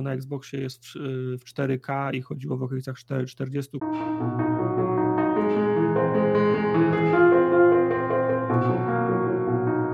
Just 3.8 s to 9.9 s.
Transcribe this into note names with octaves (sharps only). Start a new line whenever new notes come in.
D#4
D#4
B2
D#4
F#3
F#3
D#4
D#4
G#3
G#3
E3
C4
G#3
G#3
G#3
E3
G#4
F4
C4
F4
C4
C4
C4
C4
B2
F#3
A#3
F#3
F#3
B2
D#4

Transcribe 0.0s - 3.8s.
na Xboxie jest w, w 4K i chodziło w okolicach 40